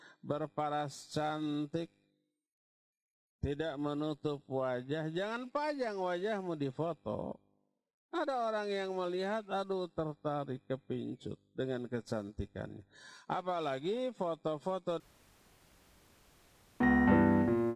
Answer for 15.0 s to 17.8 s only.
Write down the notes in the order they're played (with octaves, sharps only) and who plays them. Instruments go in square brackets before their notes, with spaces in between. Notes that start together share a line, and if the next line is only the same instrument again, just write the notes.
[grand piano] C#2 [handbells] B3 A#6
[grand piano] G2 E3
A#2